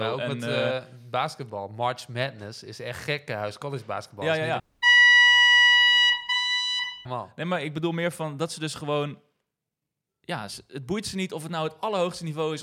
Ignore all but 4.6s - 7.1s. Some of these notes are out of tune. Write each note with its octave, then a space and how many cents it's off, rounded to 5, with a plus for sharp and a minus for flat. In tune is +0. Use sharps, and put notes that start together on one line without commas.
B5 -25
B5 +0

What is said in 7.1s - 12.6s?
normaal. Nee, maar ik bedoel meer van dat ze dus gewoon... Ja, het boeit ze niet of het nou het allerhoogste niveau is...